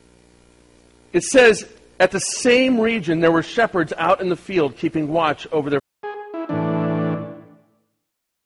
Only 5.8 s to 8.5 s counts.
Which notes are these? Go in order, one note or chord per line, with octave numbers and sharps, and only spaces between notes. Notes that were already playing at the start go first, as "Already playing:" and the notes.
G#4
E4
A2 E3 D4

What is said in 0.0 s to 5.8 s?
it says, at the same region there were shepherds out in the field keeping watch over their